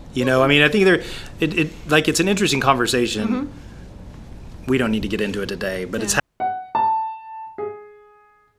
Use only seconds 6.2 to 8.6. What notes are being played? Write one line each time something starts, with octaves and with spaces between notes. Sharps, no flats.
F#5
A5
G#4